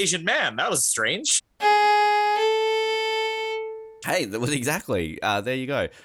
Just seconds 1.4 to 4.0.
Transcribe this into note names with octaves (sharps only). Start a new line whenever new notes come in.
G#4
A4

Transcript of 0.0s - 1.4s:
Asian man. That was strange.